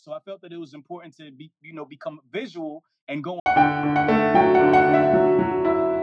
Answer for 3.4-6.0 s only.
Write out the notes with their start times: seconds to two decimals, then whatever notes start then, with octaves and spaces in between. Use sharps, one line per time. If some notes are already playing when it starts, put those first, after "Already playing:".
3.46 F#5
3.56 D3 G5
3.83 D3
3.96 F#5
4.08 A3
4.34 F#3 G5
4.55 F#5
4.61 D3
4.73 F#5
4.87 D3
4.94 E5
5.13 F#3
5.39 F#3
5.65 E4